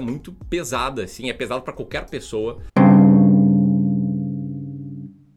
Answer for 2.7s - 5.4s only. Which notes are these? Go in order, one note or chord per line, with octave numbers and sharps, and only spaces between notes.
G2 C#3 C4